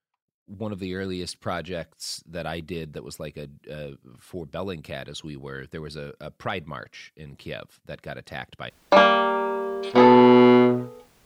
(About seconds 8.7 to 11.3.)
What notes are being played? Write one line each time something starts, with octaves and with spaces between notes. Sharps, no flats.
G3 A#3
B2 B3 G#4 A4